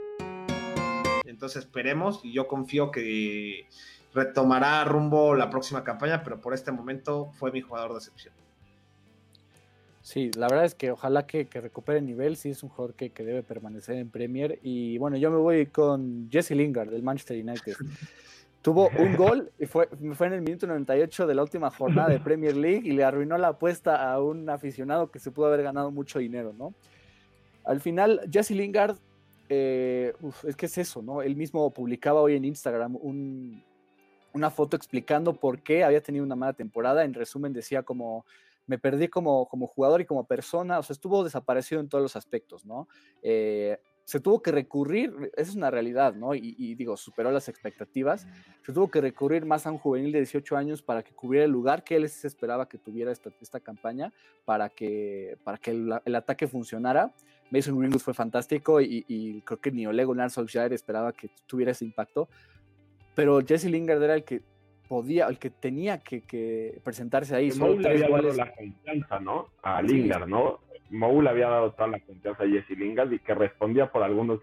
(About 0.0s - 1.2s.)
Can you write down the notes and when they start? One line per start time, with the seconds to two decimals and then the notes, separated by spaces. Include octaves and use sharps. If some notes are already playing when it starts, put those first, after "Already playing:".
Already playing: G#4
0.19 F#3
0.48 A#3 C#5
0.76 A#2 C5
1.04 A#3 C5